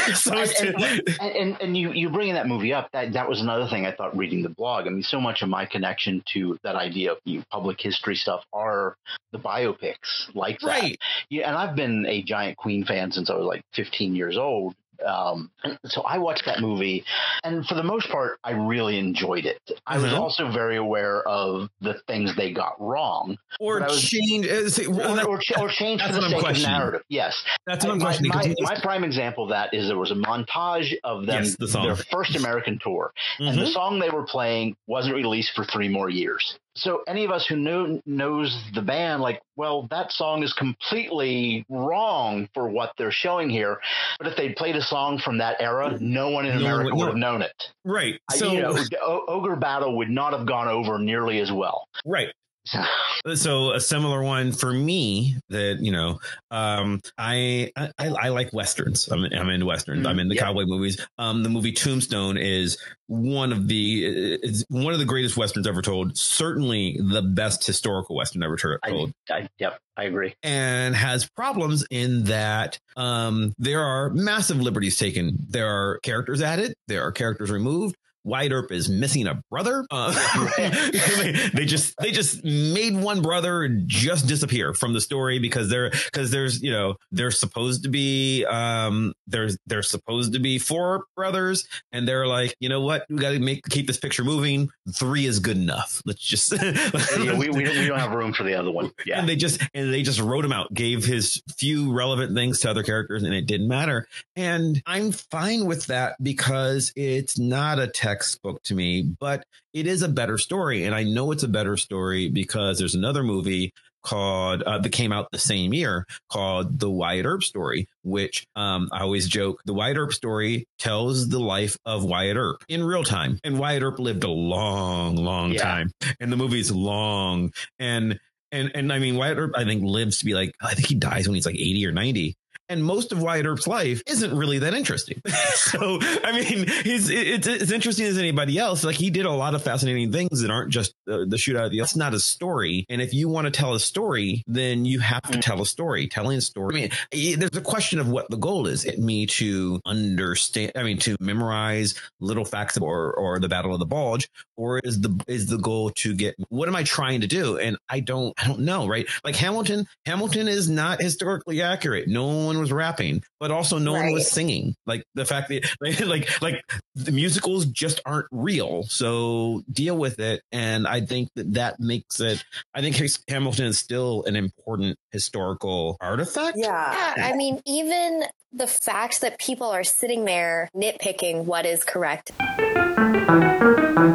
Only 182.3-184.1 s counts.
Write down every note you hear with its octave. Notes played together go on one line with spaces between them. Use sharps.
G5
A4
F4
A3
G4
E3
F#4
A#3
D#4
E3